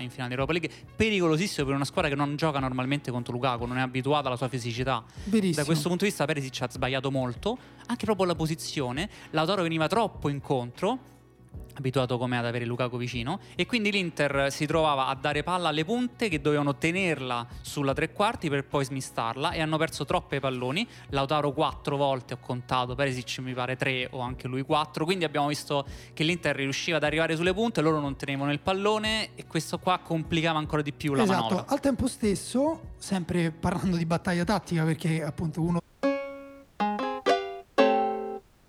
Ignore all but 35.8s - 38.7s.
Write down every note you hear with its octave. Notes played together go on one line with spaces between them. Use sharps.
C#4
G#3
C4 G#4
G4 B4 C#5 F5
A3 C4 G4 A4 C#5